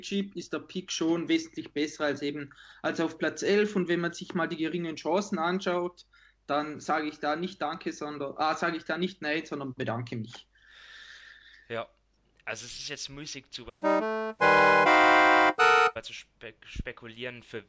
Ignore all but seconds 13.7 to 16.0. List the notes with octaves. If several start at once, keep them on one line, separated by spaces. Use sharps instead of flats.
G3 D#4
A3
D#3 G3 B4 G#5 C6
D#4 F#4 C5 F5 G5 B5
A4 A#4 F#5 D#6 E6 F#6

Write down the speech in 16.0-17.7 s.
zu spekulieren, für